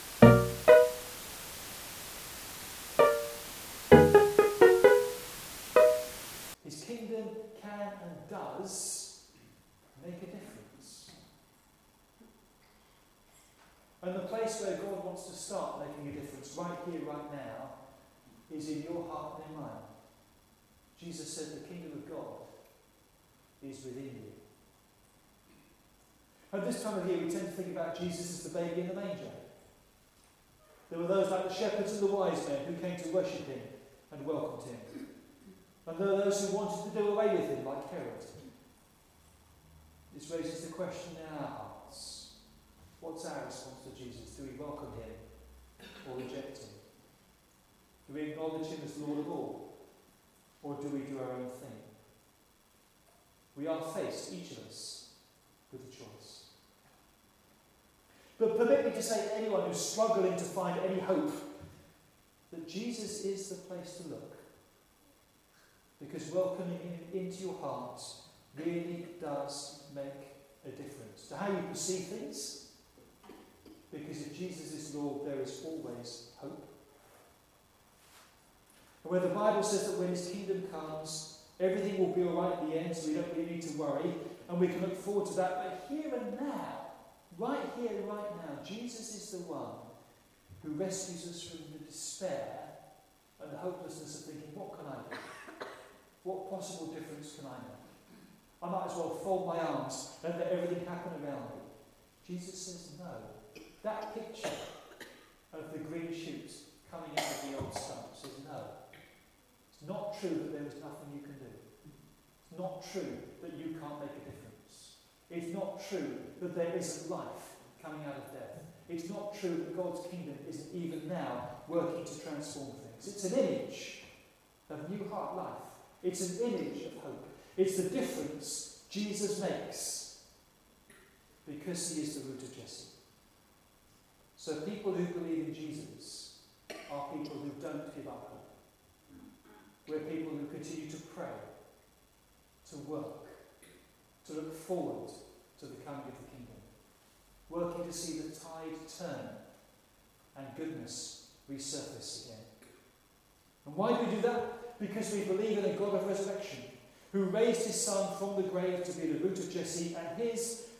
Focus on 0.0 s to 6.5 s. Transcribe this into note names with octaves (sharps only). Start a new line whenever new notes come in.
B1 B2 F#3 A#3 A#4 D5
B4 D#5
A#4 D5
F2 D#3 A#3 G#4 B4
G#4
G#4
F#4 A#4
G#4 B4
B4 D#5